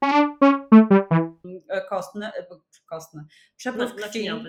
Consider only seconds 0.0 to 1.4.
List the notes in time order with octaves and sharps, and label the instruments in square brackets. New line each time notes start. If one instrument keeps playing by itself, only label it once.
[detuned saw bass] C#4
D4
C#4
A3
G3
E3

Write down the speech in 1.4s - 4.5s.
kostny, kostny przepływ krwi, naczyniowy.